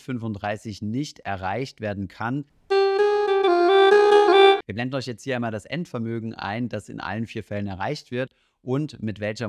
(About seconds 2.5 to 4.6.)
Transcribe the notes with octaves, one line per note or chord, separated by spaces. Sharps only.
G4
G#4
G4
G4
F4
G4
G#4
G#4
F4
G4